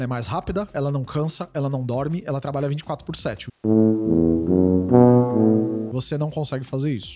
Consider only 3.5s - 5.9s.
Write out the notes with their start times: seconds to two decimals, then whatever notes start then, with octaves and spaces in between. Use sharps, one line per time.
3.64 A2
4.06 E2
4.48 F#2
4.90 B2
5.33 A2